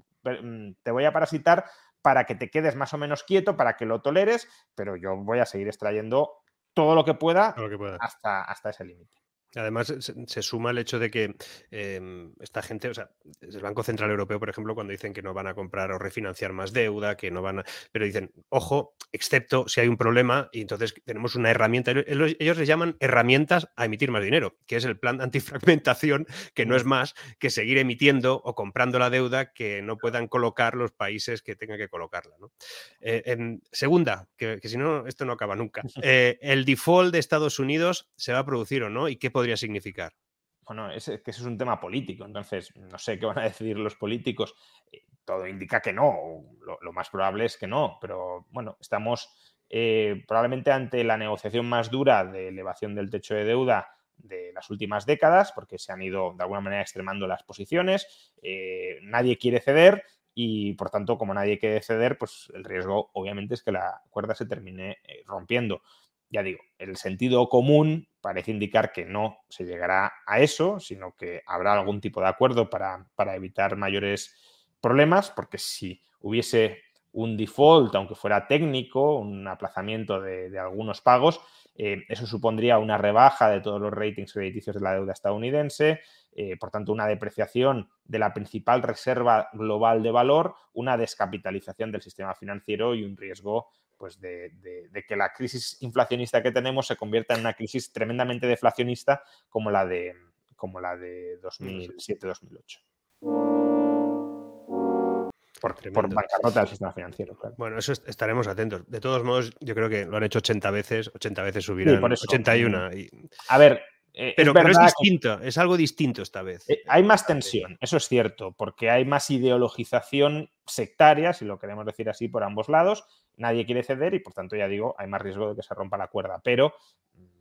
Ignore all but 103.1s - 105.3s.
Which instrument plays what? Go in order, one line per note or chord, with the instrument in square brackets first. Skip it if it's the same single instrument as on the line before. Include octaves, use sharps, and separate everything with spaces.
[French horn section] A2 A#3 D4 A#4
G2 A#3 C#4 F#4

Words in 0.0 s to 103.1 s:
Mm, Te voy a parasitar para que te quedes más o menos quieto, para que lo toleres, pero yo voy a seguir extrayendo todo lo que pueda lo que pueda. hasta, hasta ese límite. Además, se, se suma el hecho de que eh, esta gente, o sea, el Banco Central Europeo, por ejemplo, cuando dicen que no van a comprar o refinanciar más deuda, que no van a. Pero dicen, ojo, excepto si hay un problema, y entonces tenemos una herramienta. Ellos ellos les llaman herramientas a emitir más dinero, que es el plan de antifragmentación, que no es más que seguir emitiendo o comprando la deuda que no puedan colocar los países que tengan que colocarla. ¿no? Eh, em, segunda, que, que si no, esto no acaba nunca. Eh, el default de Estados Unidos se va a producir o no, y qué podría significar. Bueno, es que eso es un tema político, entonces no sé qué van a decidir los políticos. Eh, Todo indica que no, lo, más probable es que no, pero bueno, estamos eh, probablemente ante la negociación más dura de elevación del techo de deuda de las últimas décadas, porque se han ido de alguna manera extremando las posiciones, eh, nadie quiere ceder y por tanto, como nadie quiere ceder, pues el riesgo obviamente es que la cuerda se termine rompiendo ya digo, el sentido común parece indicar que no se llegará a eso, sino que habrá algún tipo de acuerdo para, para evitar mayores problemas, porque si hubiese un default, aunque fuera técnico, un aplazamiento de, algunos pagos, eh, eso supondría una rebaja de todos los ratings crediticios de la deuda estadounidense, eh, por tanto, una depreciación de la principal reserva global de valor, una descapitalización del sistema financiero y un riesgo pues de, de, de, que la crisis inflacionista que tenemos se convierta en una crisis tremendamente deflacionista como la de, como la de 2007-2008.